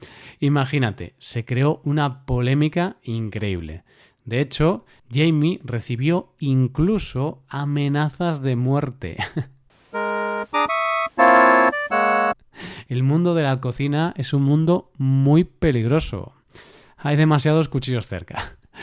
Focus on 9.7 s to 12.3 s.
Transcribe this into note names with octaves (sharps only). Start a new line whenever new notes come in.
G#3 A#4
D4 G#4 A#5 D6 D#6
E5 C#6 D#6
A#3 C4 E4 F4 C#5 A5
D5
G#3 A#3 C#5 F#5 E6